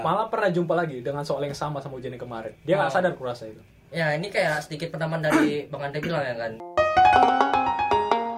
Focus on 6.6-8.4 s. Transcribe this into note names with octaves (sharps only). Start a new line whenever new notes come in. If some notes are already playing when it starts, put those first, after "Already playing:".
Already playing: F3
D#5
F#5
G#5
C4 F#5
A#3
C4
C#4
C4 G#5
A#5
G#5
G#3 A#5
A#3